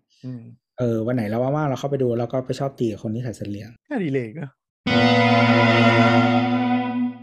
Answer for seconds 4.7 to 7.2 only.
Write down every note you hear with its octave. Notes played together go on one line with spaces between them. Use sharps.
A#2 B3 F5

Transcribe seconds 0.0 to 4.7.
อืมเออวันไหนเราว่างๆเราเข้าไปดูแล้วก็ไปชอบตีกับคนที่ขายสัตว์เลี้ยงแค่ดีเลยก็